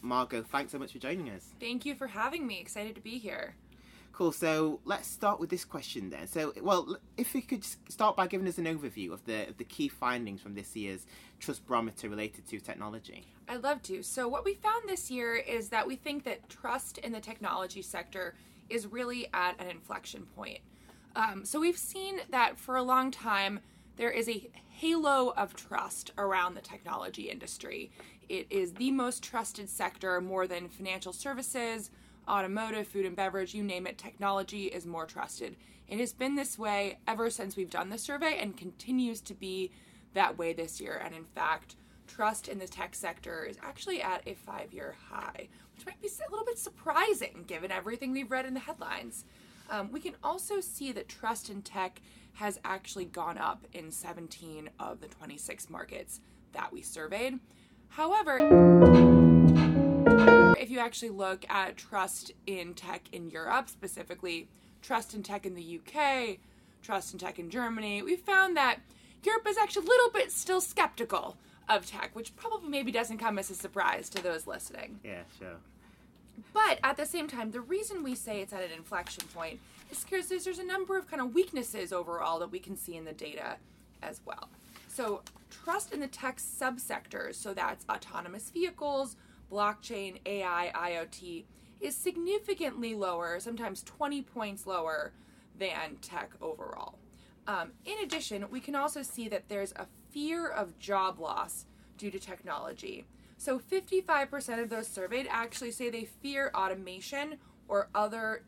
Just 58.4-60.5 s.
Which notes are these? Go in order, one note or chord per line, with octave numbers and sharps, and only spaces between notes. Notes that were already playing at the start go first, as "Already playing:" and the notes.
Already playing: D4 D#5
F3
E2 B4
E3
D#3
C#4
A3 A#4
A#4
F3